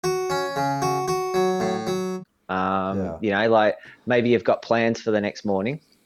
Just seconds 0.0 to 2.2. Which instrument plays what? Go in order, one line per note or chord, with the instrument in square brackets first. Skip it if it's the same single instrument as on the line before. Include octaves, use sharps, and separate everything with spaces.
[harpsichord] F#4
C#4
C#3
F#4
F#4
F#3
A2
F#3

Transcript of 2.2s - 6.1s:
Um, yeah. You know, like maybe you've got plans for the next morning.